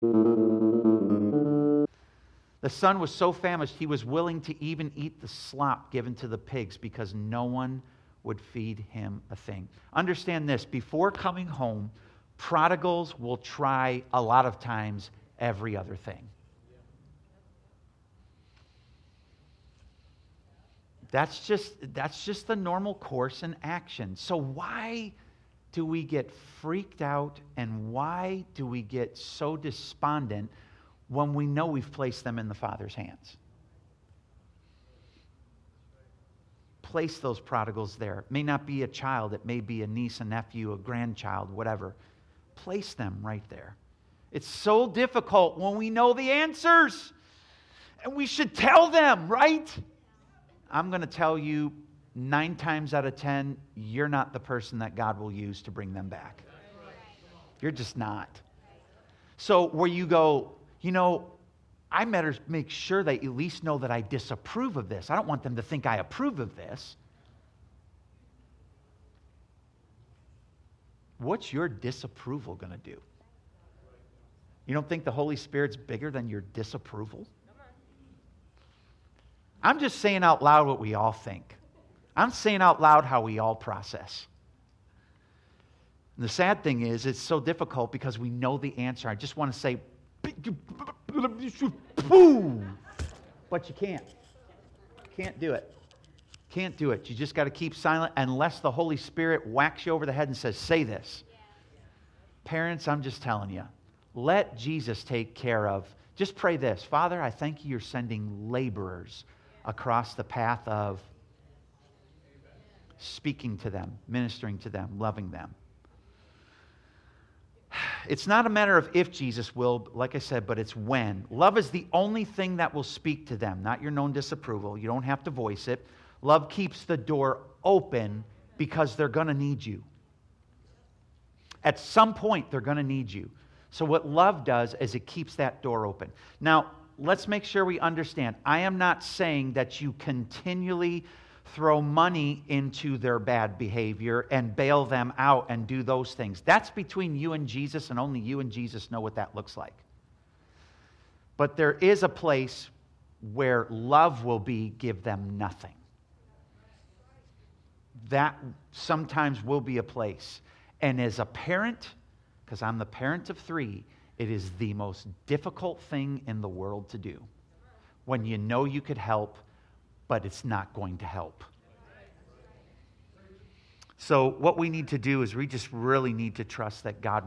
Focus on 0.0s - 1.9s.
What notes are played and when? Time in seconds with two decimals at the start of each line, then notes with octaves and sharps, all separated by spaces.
0.02 A#2
0.13 A2
0.25 A#2
0.37 A2
0.49 A2
0.60 A2
0.72 A#2
0.84 A2
1.00 G2
1.09 G#2
1.20 G#2
1.32 D3
1.44 D3